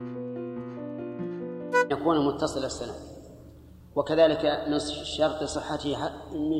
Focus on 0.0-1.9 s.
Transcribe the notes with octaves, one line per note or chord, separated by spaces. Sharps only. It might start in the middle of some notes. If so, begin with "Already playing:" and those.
Already playing: B2 F4
B3
F4
B2
D4
F4
F3
B3
D4
B4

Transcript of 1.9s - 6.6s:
يكون متصل السند. وكذلك من شرط صحته من